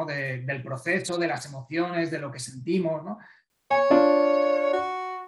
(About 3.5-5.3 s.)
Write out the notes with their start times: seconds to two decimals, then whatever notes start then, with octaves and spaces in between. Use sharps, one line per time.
3.71 C#5 G#5
3.90 D4 F4
4.73 F#4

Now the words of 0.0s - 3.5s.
del proceso, de las emociones, de lo que sentimos, ¿no?